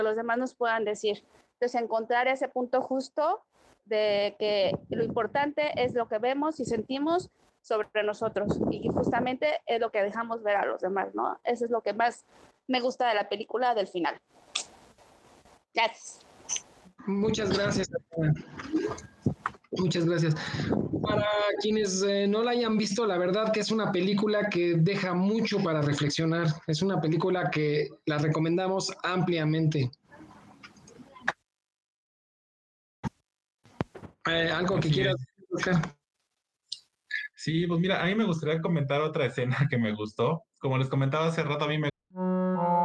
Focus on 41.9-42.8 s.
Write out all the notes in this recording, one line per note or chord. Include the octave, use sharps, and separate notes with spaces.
F#3
F3